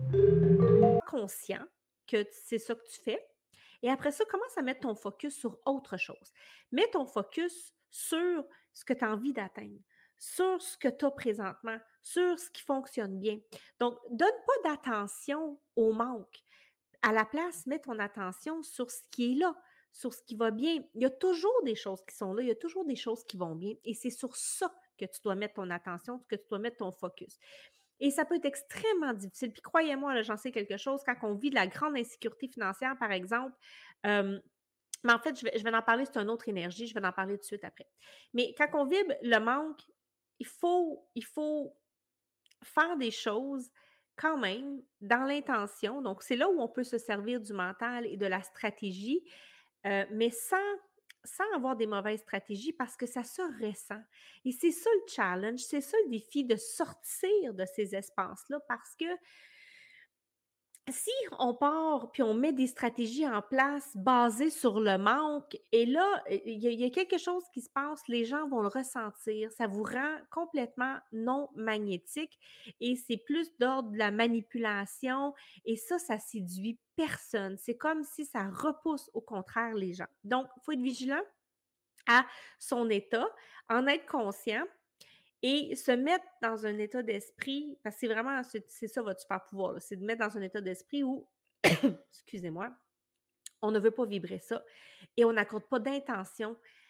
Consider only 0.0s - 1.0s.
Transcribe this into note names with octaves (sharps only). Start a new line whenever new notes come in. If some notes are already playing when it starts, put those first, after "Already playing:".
Already playing: C3
F2 G4
G#4
E3
F3 G4
A#2 A#4
G#4
G#3
F5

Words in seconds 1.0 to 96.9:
conscient que c'est ça que tu fais. Et après ça, commence à mettre ton focus sur autre chose. Mets ton focus sur ce que tu as envie d'atteindre sur ce que tu as présentement, sur ce qui fonctionne bien. Donc, donne pas d'attention au manque. À la place, mets ton attention sur ce qui est là, sur ce qui va bien. Il y a toujours des choses qui sont là, il y a toujours des choses qui vont bien. Et c'est sur ça que tu dois mettre ton attention, que tu dois mettre ton focus. Et ça peut être extrêmement difficile. Puis croyez-moi, j'en sais quelque chose, quand on vit de la grande insécurité financière, par exemple, euh, mais en fait, je vais, je vais en parler, c'est une autre énergie, je vais en parler tout de suite après. Mais quand on vibre le manque, il faut, il faut faire des choses quand même dans l'intention. Donc, c'est là où on peut se servir du mental et de la stratégie, euh, mais sans, sans avoir des mauvaises stratégies parce que ça se ressent. Et c'est ça le challenge, c'est ça le défi de sortir de ces espaces-là parce que si on part puis on met des stratégies en place basées sur le manque, et là, il y, a quelque chose qui se passe, les gens vont le ressentir, ça vous rend complètement non magnétique et c'est plus d'ordre de la manipulation et ça, ça séduit personne. C'est comme si ça repousse au contraire les gens. Donc, il faut être vigilant à son état, en être conscient et se mettre dans un état d'esprit, parce que c'est vraiment, c'est ça votre super pouvoir, c'est de mettre dans un état d'esprit où, excusez-moi, on ne veut pas vibrer ça et on n'accorde pas d'intention